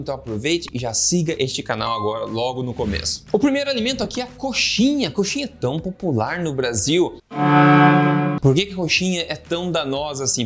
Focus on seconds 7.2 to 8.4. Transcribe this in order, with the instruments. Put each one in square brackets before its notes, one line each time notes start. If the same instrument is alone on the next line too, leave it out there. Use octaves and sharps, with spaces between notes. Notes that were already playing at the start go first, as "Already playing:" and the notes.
[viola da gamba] D3 F3 F#3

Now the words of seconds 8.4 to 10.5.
Por que a coxinha é tão danosa assim?